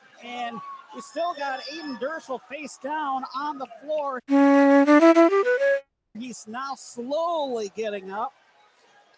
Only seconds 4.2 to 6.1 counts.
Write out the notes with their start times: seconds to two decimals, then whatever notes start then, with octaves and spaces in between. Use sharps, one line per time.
4.29 C#4
4.86 D4
5.01 E4
5.15 E4
5.30 G4
5.44 B4
5.59 C#5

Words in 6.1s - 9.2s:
He's now slowly getting up.